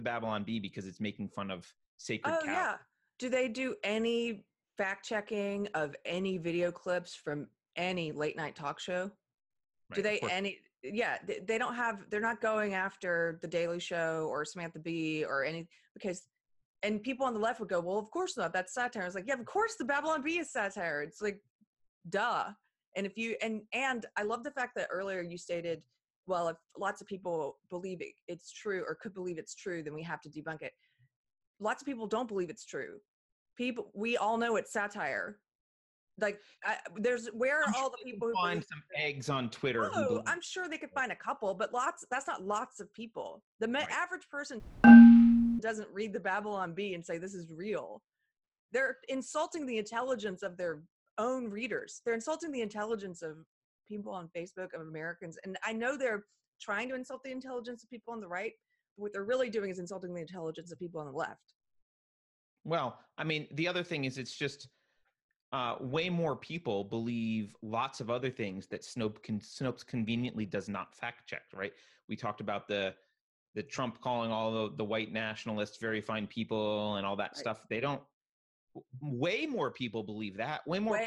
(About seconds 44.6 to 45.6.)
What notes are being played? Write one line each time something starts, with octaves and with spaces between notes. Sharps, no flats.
A#3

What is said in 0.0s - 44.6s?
Babylon Bee because it's making fun of sacred Oh cows. yeah. Do they do any fact checking of any video clips from any late night talk show? Right, do they any yeah, they, they don't have they're not going after the Daily Show or Samantha Bee or any because and people on the left would go, Well, of course not, that's satire. I was like, Yeah, of course the Babylon Bee is satire. It's like duh. And if you and and I love the fact that earlier you stated, well, if lots of people believe it, it's true or could believe it's true, then we have to debunk it. Lots of people don't believe it's true. People, we all know it's satire. Like, I, there's where are all sure the people who find some eggs on Twitter. Oh, I'm sure they could find a couple, but lots. That's not lots of people. The Right. average person